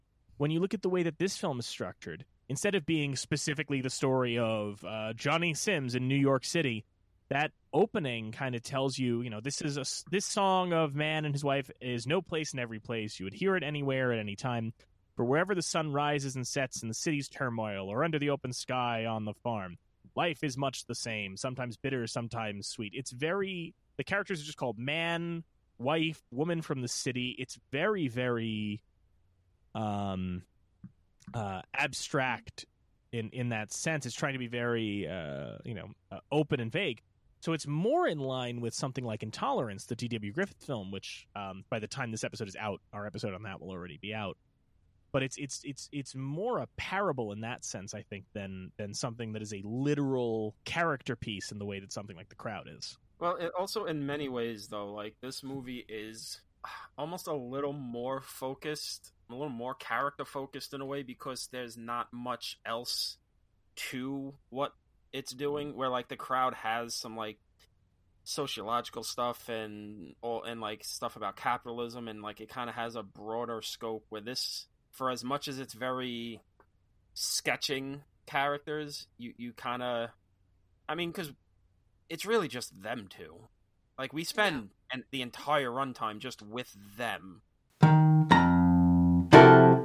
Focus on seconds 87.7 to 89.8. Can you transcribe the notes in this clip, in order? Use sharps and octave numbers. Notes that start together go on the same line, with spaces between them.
D#3
F2 A#5
C3 F3 E4 F#4 A4 A#4